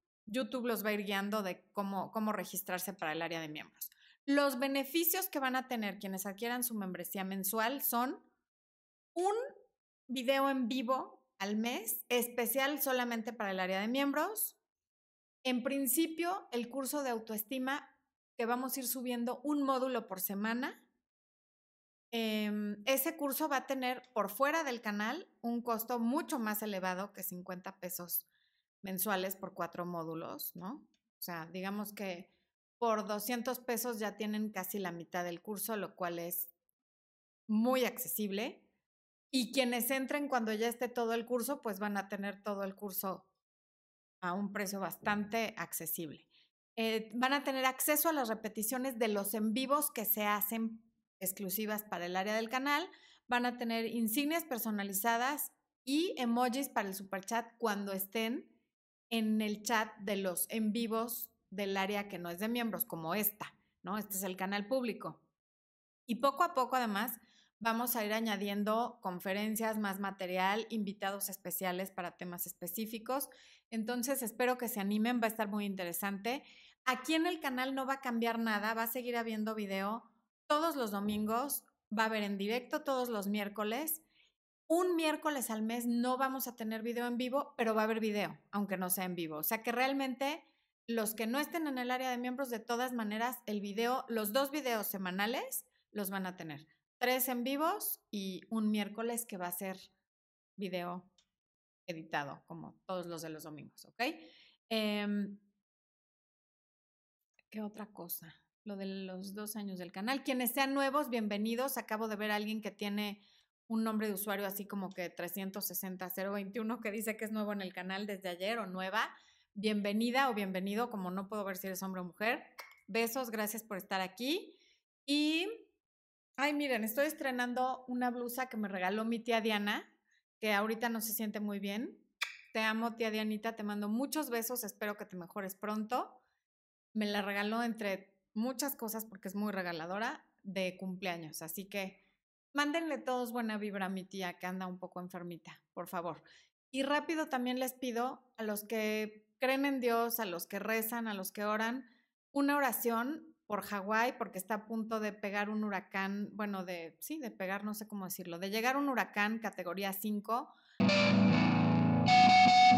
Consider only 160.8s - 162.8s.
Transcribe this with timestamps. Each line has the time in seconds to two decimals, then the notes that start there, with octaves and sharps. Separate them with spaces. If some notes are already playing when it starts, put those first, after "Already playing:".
Already playing: A2 G3 B3
160.89 D5
161.28 A2 E3 B3
162.08 A2 G3 B3 F#5
162.29 F#5
162.48 F#5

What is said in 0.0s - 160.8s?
YouTube los va a ir guiando de cómo, cómo registrarse para el área de miembros. Los beneficios que van a tener quienes adquieran su membresía mensual son un video en vivo al mes, especial solamente para el área de miembros, en principio, el curso de autoestima que vamos a ir subiendo un módulo por semana. Em, ese curso va a tener por fuera del canal un costo mucho más elevado que 50 pesos mensuales por cuatro módulos, ¿no? O sea, digamos que por 200 pesos ya tienen casi la mitad del curso, lo cual es muy accesible. Y quienes entren cuando ya esté todo el curso, pues van a tener todo el curso a un precio bastante accesible. Eh, van a tener acceso a las repeticiones de los en vivos que se hacen exclusivas para el área del canal. Van a tener insignias personalizadas y emojis para el superchat cuando estén en el chat de los en vivos del área que no es de miembros, como esta, ¿no? Este es el canal público. Y poco a poco, además, Vamos a ir añadiendo conferencias, más material, invitados especiales para temas específicos. Entonces, espero que se animen, va a estar muy interesante. Aquí en el canal no va a cambiar nada, va a seguir habiendo video todos los domingos, va a haber en directo todos los miércoles. Un miércoles al mes no vamos a tener video en vivo, pero va a haber video, aunque no sea en vivo. O sea que realmente los que no estén en el área de miembros, de todas maneras, el video, los dos videos semanales los van a tener tres en vivos y un miércoles que va a ser video editado, como todos los de los domingos, ¿ok? Em, ¿Qué otra cosa? Lo de los dos años del canal. Quienes sean nuevos, bienvenidos. Acabo de ver a alguien que tiene un nombre de usuario así como que 360-021 que dice que es nuevo en el canal desde ayer o nueva. Bienvenida o bienvenido, como no puedo ver si eres hombre o mujer. Besos, gracias por estar aquí. Y Ay, miren, estoy estrenando una blusa que me regaló mi tía Diana, que ahorita no se siente muy bien. Te amo, tía Dianita, te mando muchos besos, espero que te mejores pronto. Me la regaló entre muchas cosas porque es muy regaladora de cumpleaños, así que mándenle todos buena vibra a mi tía que anda un poco enfermita, por favor. Y rápido también les pido a los que creen en Dios, a los que rezan, a los que oran, una oración por Hawái, porque está a punto de pegar un huracán, bueno, de, sí, de pegar, no sé cómo decirlo, de llegar un huracán categoría 5.